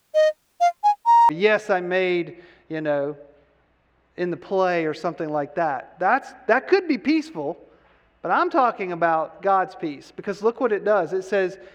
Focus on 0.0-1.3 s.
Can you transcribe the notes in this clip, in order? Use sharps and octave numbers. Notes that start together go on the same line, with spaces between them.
D#5
F5
G#5
A#5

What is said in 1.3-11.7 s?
yes, I made, you know, in the play or something like that. That's, that could be peaceful, but I'm talking about God's peace because look what it does. It says